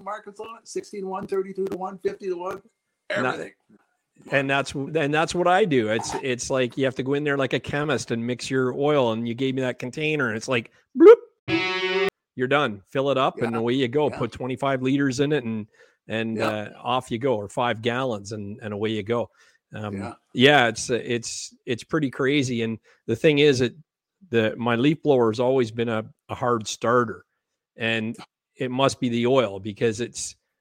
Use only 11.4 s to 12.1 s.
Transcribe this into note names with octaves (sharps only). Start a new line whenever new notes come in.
F#3 E4
F#4
F#4
G4